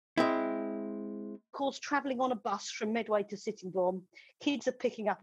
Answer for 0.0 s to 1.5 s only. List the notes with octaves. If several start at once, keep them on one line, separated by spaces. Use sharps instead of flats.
G#3 C4 E4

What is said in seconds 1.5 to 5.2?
course, travelling on a bus from Medway to Sittingbourne, kids are picking up